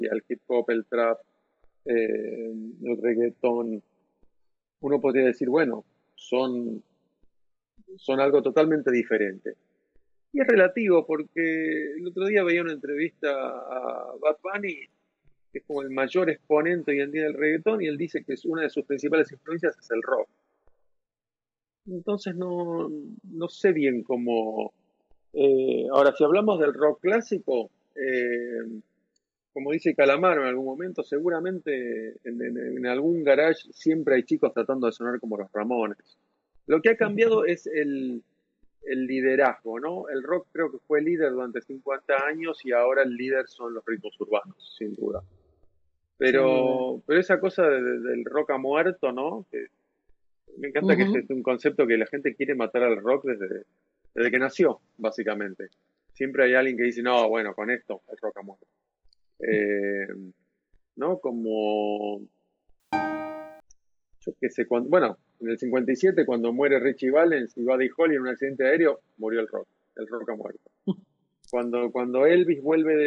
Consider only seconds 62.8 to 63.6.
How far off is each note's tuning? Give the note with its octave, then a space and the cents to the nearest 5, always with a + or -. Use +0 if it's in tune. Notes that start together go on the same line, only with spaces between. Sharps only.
D#4 +0 G5 +0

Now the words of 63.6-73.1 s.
yo qué sé, cuando, bueno, en el 57 cuando muere Richie Valens y Buddy Holly en un accidente aéreo, murió el rock. El rock ha muerto. Cuando, cuando Elvis vuelve de